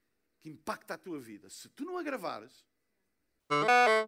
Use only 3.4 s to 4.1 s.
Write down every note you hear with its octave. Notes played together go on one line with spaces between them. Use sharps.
D3
A3
B3
A3